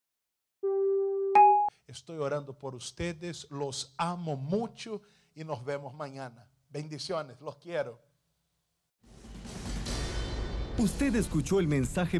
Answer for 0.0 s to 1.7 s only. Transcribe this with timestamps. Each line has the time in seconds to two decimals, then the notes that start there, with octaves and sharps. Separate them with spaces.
0.63 G4
1.35 G#5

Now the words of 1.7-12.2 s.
Estoy orando por ustedes, los amo mucho y nos vemos mañana. Bendiciones, los quiero. Usted escuchó el mensaje